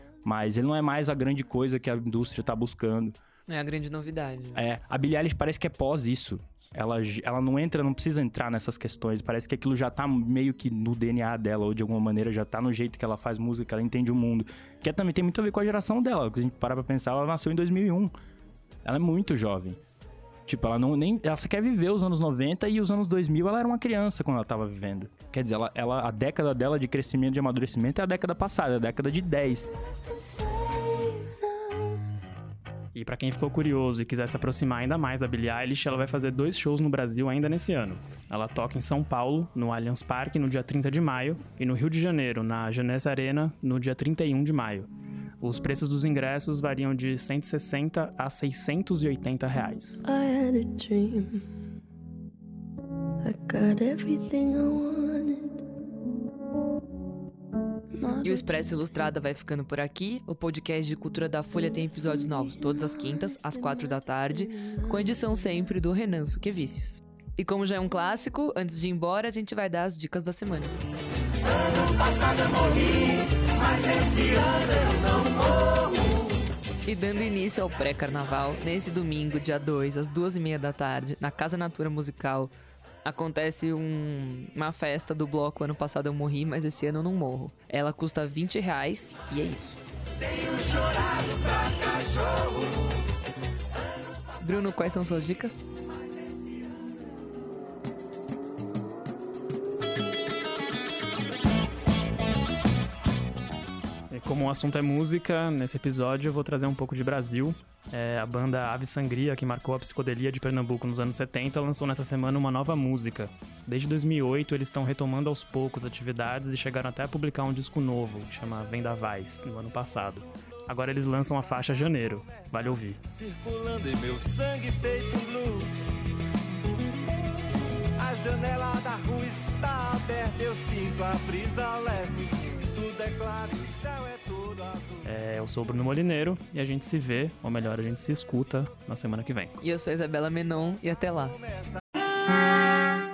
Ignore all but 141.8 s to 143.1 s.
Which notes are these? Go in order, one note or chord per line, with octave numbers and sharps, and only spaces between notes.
G4
F#3 C#4